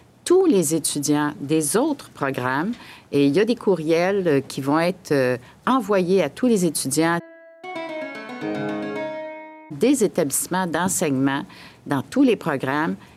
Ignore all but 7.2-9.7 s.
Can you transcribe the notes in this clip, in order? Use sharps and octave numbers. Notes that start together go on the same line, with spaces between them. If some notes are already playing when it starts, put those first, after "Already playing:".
Already playing: E4
F#4
E4
D#4
C#4
A3
B3
G#2 D#3
C#3
D#3
C#4
D#4